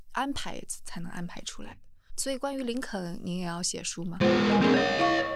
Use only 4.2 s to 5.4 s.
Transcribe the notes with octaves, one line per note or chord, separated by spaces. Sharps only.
G#3 A#3 B3 F4 C5
A#4 D#5 G#5
A#3 C4 D4 G#4 A#4
A#3 C#5 D#5
E4 F5 C#6